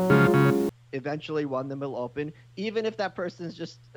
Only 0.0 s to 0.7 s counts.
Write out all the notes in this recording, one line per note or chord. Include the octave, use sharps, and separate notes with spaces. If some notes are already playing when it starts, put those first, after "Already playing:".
Already playing: F#3
C#3 F3 G#3
F4
C#3
C#4